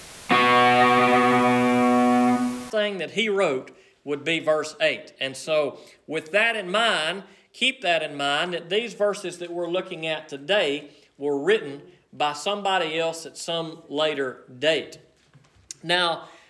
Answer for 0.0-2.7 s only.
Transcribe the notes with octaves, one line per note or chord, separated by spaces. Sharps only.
B3 F#4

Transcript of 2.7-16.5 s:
thing that he wrote would be verse 8. And so, with that in mind, keep that in mind that these verses that we're looking at today were written by somebody else at some later date. Now,